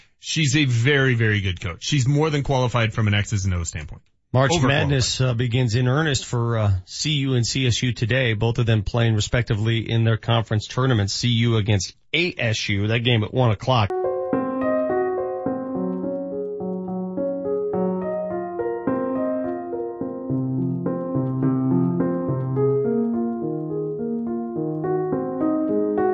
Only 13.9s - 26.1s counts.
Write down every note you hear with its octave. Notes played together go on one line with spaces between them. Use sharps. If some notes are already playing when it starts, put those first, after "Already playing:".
Already playing: F#4
C5
C4
D#5
F#4
C5
C4
F#3
C#4
G#4
F#3
F#3
C#4
G#4
F#3
D#5
F4
A#4
C4
D#5
F4
A#4
C4
C3
F3
C4
C3
C3
F3
C4
C3
G#4
A#3
F4
D#3
G#4
A#3
F4
D#3
F#4
C4
D#4
G#3
F#4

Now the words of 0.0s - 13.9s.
she's a very very good coach. She's more than qualified from an X's and O's standpoint. March. Madness uh, begins in earnest for uh, CU and CSU today. Both of them playing respectively in their conference tournaments. CU against ASU. That game at one o'clock.